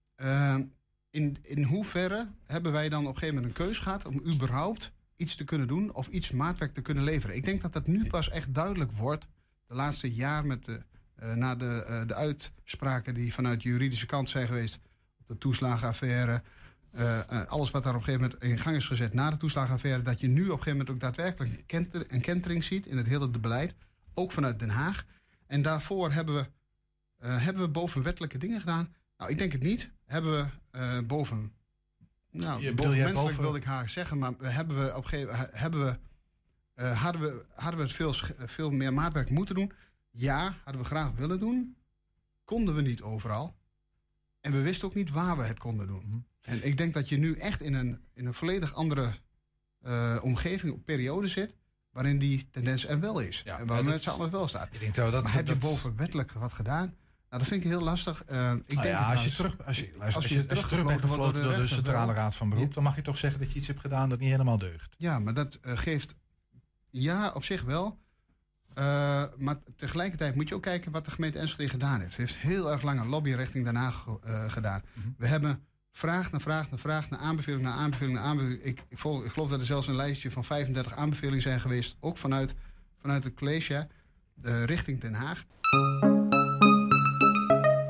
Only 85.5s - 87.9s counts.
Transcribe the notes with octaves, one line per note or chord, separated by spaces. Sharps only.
E6
C#3 D#6
G#3 C#4
C#3 E6
G#3 C#4 D#6
C#3 E6
E6
G#3 C#4 E6
D#6
C#3 E5
D#5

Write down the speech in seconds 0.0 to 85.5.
eh, in, in hoeverre hebben wij dan op een gegeven moment een keus gehad om überhaupt iets te kunnen doen of iets maatwerk te kunnen leveren? Ik denk dat dat nu pas echt duidelijk wordt, de laatste jaar met de, eh, na de, eh, de uitspraken die vanuit de juridische kant zijn geweest op de toeslagenaffaire. Eh, alles wat daar op een gegeven moment in gang is gezet na de toeslagenaffaire, dat je nu op een gegeven moment ook daadwerkelijk een, kenter, een kentering ziet in het hele beleid, ook vanuit Den Haag. En daarvoor hebben we, hebben we bovenwettelijke dingen gedaan. Nou, ik denk het niet. Hebben we boven. Nou, bovenmenselijk boven... wilde ik haar zeggen, maar hebben we op een gegeven moment hebben we uh, hadden, we, hadden we het veel, veel meer maatwerk moeten doen? Ja, hadden we graag willen doen. Konden we niet overal. En we wisten ook niet waar we het konden doen. Mhm. En ik denk dat je nu echt in een, in een volledig andere uh, omgeving, periode zit. waarin die tendens er wel is. Ja, en waar mensen alles wel staat. Ik denk dat, maar heb je bovenwettelijk wat gedaan? Nou, dat vind ik heel lastig. Uh, ik nou denk ja, als, je terug, als, je, als, je, als je terug bent gefloten door de, Centrale Raad van Beroep... dan mag je toch zeggen dat je iets hebt gedaan dat niet helemaal deugt. Ja, maar dat uh, geeft ja, op zich wel. Uh, maar tegelijkertijd moet je ook kijken wat de gemeente Enschede gedaan heeft. Ze heeft heel erg lang een lobby richting Den Haag uh, gedaan. Mhm. We hebben vraag na vraag na vraag naar aanbeveling na aanbeveling na aanbeveling. Ik, ik, volg, ik, geloof dat er zelfs een lijstje van 35 aanbevelingen zijn geweest. Ook vanuit, vanuit het college uh, richting Den Haag.